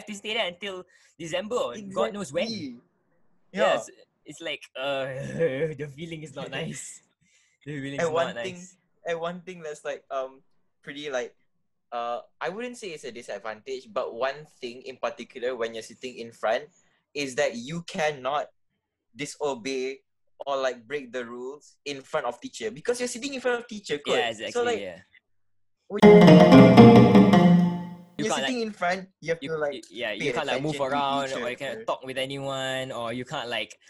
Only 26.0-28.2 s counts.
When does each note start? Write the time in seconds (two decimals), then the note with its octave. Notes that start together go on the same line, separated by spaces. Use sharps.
26.03 F3 G#3
26.22 F3
26.28 D#3 D#4
26.40 F3
26.52 C3 C4
26.58 G2
26.77 G2 A#2 A#3
26.96 G2
27.15 G2
27.33 F3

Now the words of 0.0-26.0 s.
to stay there until December or God knows when. Yeah, Yeah. it's, it's like uh the feeling is not nice. The feeling is And one not thing- nice. And one thing that's like um pretty like uh I wouldn't say it's a disadvantage, but one thing in particular when you're sitting in front is that you cannot disobey or like break the rules in front of teacher because you're sitting in front of teacher. Yeah, exactly. So like yeah. When